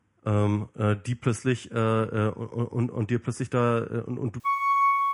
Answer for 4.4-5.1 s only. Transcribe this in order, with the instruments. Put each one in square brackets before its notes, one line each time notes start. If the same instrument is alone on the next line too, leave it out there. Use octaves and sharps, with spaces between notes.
[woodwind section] C#6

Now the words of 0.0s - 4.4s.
ähm, äh, die plötzlich äh, äh, und, und, dir plötzlich da äh, und, und du